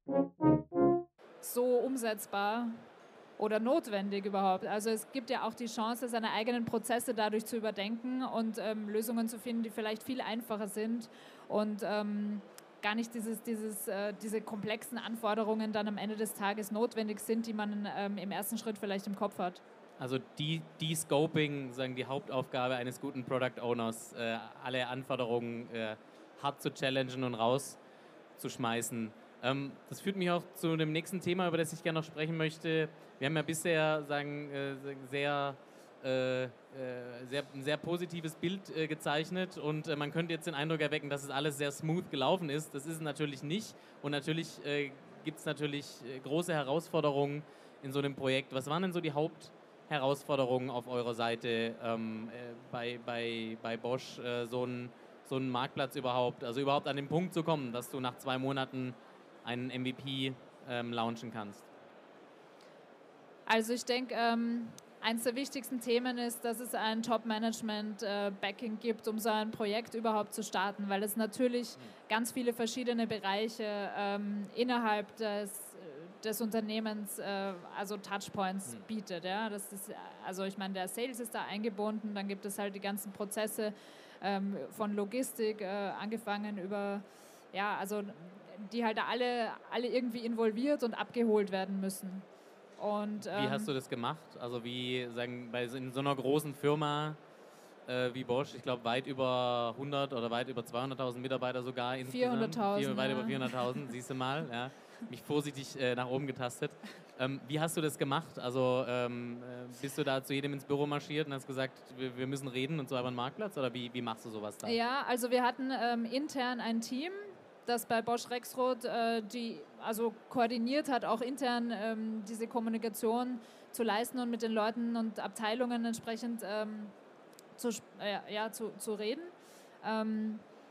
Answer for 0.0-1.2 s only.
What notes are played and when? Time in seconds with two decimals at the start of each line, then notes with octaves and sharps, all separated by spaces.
0.08 F2 C#3 F3 C#4
0.41 D#2 C#3 F3 D#4
0.74 C#2 C#3 F3 F4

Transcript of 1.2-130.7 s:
so umsetzbar oder notwendig überhaupt. Also es gibt ja auch die Chance, seine eigenen Prozesse dadurch zu überdenken und ähm, Lösungen zu finden, die vielleicht viel einfacher sind und ähm, gar nicht dieses, dieses, äh, diese komplexen Anforderungen dann am Ende des Tages notwendig sind, die man ähm, im ersten Schritt vielleicht im Kopf hat. Also die, die Scoping, sagen die Hauptaufgabe eines guten Product Owners, äh, alle Anforderungen äh, hart zu challengen und rauszuschmeißen. Ähm, das führt mich auch zu dem nächsten Thema, über das ich gerne noch sprechen möchte. Wir haben ja bisher sagen, äh, sehr, äh, äh, sehr, ein sehr positives Bild äh, gezeichnet und man könnte jetzt den Eindruck erwecken, dass es alles sehr smooth gelaufen ist. Das ist es natürlich nicht und natürlich gibt es natürlich große Herausforderungen in so einem Projekt. Was waren denn so die Haupt Herausforderungen auf eurer Seite ähm, äh, bei, bei, bei Bosch, äh, so, ein, so einen Marktplatz überhaupt, also überhaupt an den Punkt zu kommen, dass du nach zwei Monaten einen MVP ähm, launchen kannst? Also ich denke, ähm, eines der wichtigsten Themen ist, dass es ein Top-Management-Backing äh, gibt, um so ein Projekt überhaupt zu starten, weil es natürlich ganz viele verschiedene Bereiche ähm, innerhalb des, des Unternehmens, äh, also Touchpoints mhm. bietet. Ja? Das ist, also ich meine, der Sales ist da eingebunden, dann gibt es halt die ganzen Prozesse ähm, von Logistik äh, angefangen über, ja, also die halt alle, alle irgendwie involviert und abgeholt werden müssen. Und, ähm, wie hast du das gemacht? Also wie sagen bei in so einer großen Firma äh, wie Bosch, ich glaube weit über 100 oder weit über 200.000 Mitarbeiter sogar 400.000. Weit über 400.000, siehst du mal. Ja. Mich vorsichtig äh, nach oben getastet. Ähm, wie hast du das gemacht? Also ähm, äh, bist du da zu jedem ins Büro marschiert und hast gesagt, wir, wir müssen reden und so über einen Marktplatz? Oder wie, wie machst du sowas da? Ja, also wir hatten ähm, intern ein Team, dass bei Bosch Rexroth äh, die also koordiniert hat, auch intern ähm, diese Kommunikation zu leisten und mit den Leuten und Abteilungen entsprechend ähm, zu, äh, ja, zu, zu reden. Ähm,